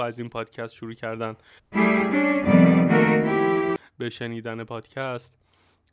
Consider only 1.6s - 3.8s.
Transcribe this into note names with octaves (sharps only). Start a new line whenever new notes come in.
G3 A3 E4 G4 G#4
C#4 D4
F2 C3 D#3 G3 B3 D5
D#3 A3 A#3 F#4 A#4
F3 E4 G4